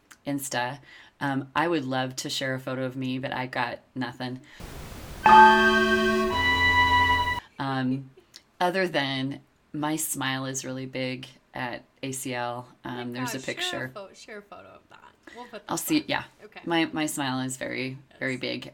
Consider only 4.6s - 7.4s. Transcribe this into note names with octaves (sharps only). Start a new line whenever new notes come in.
A3 F#4 A5 D#6 G6
F2 B5 B6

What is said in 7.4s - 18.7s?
Um, other than my smile is really big at ACL. Oh Um, there's a gosh, Share picture. a, pho- share a photo of that. We'll put I'll see. on. Yeah, Okay. my my smile is very very big.